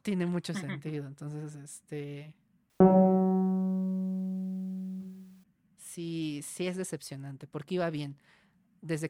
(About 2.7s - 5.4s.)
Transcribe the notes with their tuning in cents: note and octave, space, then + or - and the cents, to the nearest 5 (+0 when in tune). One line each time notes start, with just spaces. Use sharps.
F#3 +25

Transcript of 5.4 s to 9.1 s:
Sí, sí es decepcionante, porque iba bien. Desde